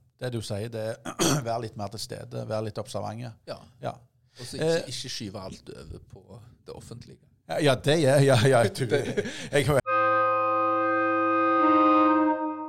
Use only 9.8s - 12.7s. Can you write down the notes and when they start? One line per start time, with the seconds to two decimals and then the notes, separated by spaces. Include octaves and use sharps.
9.87 A2 C5 D#6
11.58 D#4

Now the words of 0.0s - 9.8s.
Det du sier, det er være litt mer til stede, være litt observant. ja. Ja. Og så ikke, ikke skyve alt over på det offentlige. Ja, det er ja, ja, du, jeg, jeg